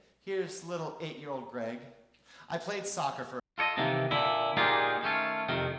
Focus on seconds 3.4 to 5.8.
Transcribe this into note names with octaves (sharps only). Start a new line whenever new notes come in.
F4 A4 C#5 D#5
C3 D#3 E3 A#3
A#2 D3 E4
A#2 A#3 D#4 F4 G4 G#4
D#3 A3 C#4 F4
F2 C3 D#3